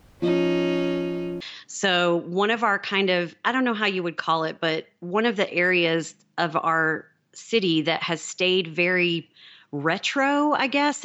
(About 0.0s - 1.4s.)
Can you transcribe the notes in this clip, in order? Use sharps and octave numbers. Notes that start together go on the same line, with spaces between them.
F3 C#4 D#4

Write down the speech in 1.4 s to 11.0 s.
So, one of our kind of, I don't know how you would call it, but one of the areas of our city that has stayed very retro, I guess.